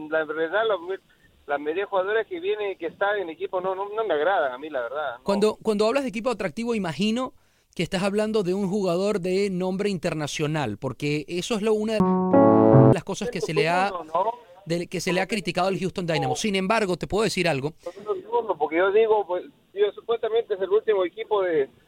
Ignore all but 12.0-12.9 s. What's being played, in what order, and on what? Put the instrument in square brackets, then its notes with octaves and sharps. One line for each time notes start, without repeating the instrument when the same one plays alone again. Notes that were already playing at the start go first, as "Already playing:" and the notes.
Already playing: [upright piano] F#3
[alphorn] A2 [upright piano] C#4
[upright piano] C3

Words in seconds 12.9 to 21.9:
las cosas que se le ha de- que se le ha criticado al Houston Dynamo. Sin embargo, te puedo decir algo. porque yo digo, pues, yo supuestamente es el último equipo de,